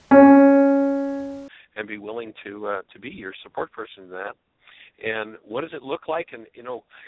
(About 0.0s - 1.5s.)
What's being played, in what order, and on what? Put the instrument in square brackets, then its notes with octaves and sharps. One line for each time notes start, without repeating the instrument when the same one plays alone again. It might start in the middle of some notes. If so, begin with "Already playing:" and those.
[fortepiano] C#4